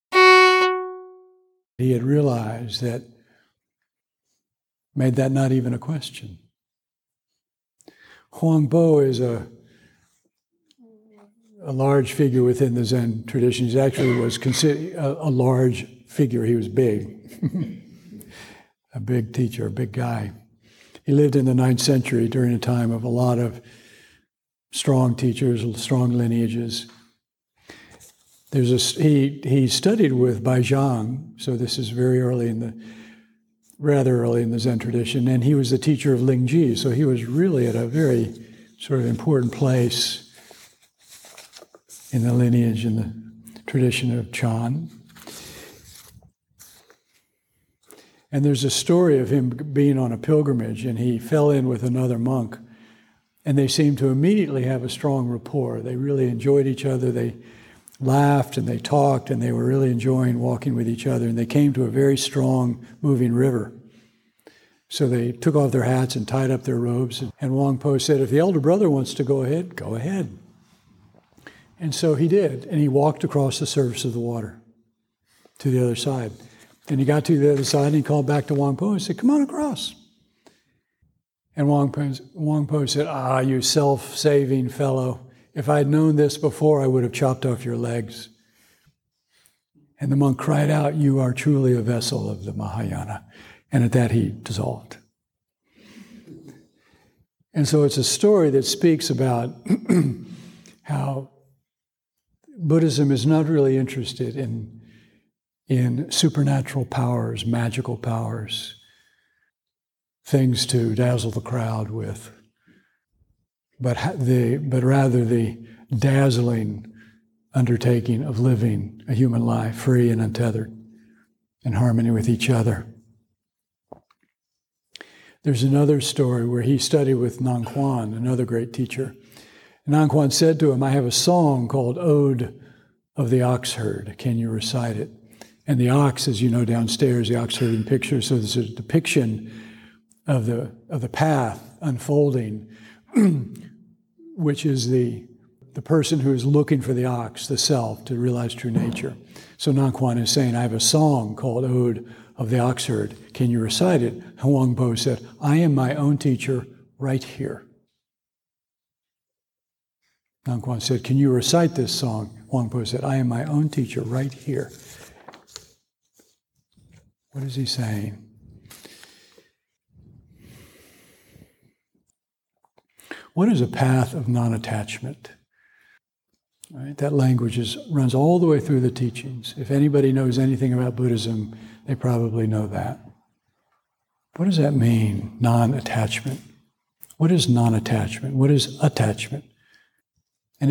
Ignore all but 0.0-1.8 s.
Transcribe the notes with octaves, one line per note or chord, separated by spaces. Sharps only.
F#4